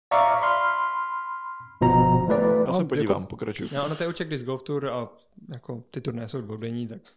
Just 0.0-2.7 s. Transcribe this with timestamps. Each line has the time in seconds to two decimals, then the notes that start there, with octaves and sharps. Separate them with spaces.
0.11 D5 E5 F5 A#5 C#6 D6
0.42 B5 C6 F6
1.81 G1 B2 F3 A#5
2.28 E3 A3 B4 D5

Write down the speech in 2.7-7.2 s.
Já se podívám, jako... pokračuju. No, ono to je u Check Golf Tour a jako ty turné jsou dvoudenní, tak...